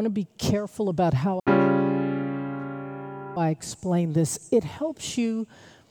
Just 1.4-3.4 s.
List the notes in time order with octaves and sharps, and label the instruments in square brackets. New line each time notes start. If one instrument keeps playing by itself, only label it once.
[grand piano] C#3 G3 C#4 F4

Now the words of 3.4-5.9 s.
I explain this, it helps you